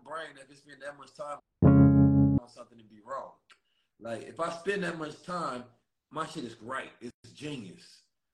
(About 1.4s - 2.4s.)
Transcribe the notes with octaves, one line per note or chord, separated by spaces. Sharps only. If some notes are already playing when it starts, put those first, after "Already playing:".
F2 C#3 G#3 C#4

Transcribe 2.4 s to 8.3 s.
on something to be wrong. Like if I spend that much time, my shit is right. It's genius.